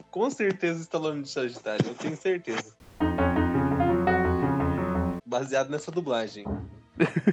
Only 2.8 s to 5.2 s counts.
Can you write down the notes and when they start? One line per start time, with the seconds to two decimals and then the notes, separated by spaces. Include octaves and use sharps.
3.00 F2 D#4
3.18 F2 C#4
3.36 F2 D#4
3.54 C#3
3.71 F2
3.80 F4
3.89 F#3
4.07 F2 F#4
4.25 F2
4.42 C#3
4.60 F2
4.78 F#3
4.95 F2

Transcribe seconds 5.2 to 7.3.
Baseado nessa dublagem.